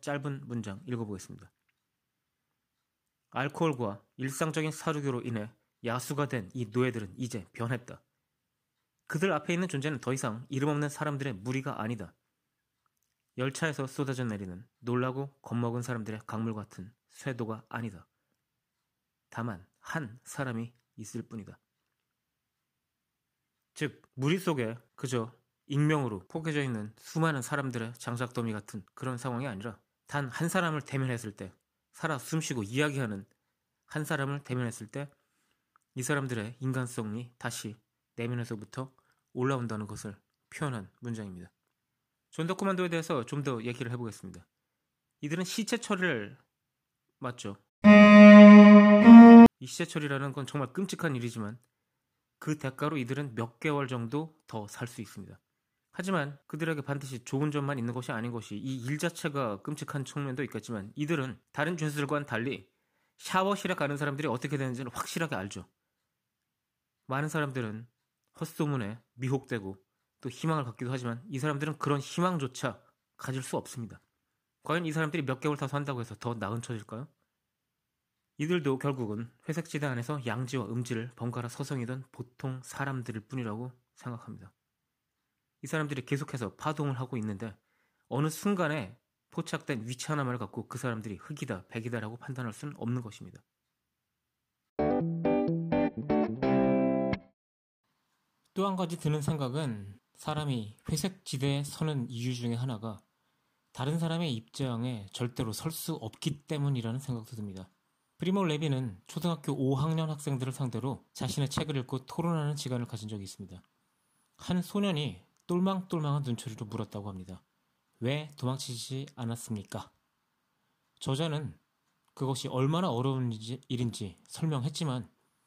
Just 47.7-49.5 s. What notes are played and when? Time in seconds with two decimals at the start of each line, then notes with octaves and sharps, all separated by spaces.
47.85 G#3
49.02 A#3